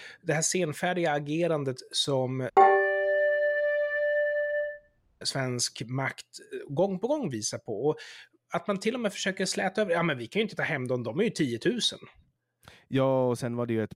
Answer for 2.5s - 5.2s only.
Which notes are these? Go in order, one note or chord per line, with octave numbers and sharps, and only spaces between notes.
G4 D5 G5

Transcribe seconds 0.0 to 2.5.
det här senfärdiga agerandet som